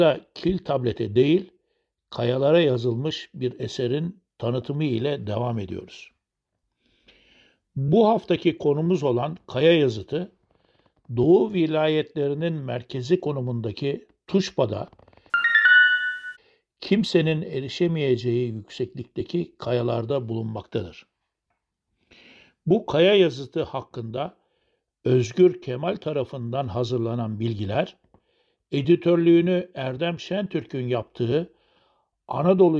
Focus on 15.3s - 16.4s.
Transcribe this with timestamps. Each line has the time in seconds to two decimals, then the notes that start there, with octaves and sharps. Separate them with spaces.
15.34 F6
15.44 A#6
15.55 A6
15.65 F#6